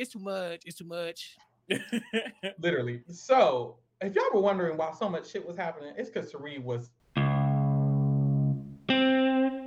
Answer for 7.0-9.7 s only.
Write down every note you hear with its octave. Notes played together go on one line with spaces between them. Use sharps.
C#2
C4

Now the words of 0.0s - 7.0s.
It's too much. It's too much. Literally. So, if y'all were wondering why so much shit was happening, it's because Cirie was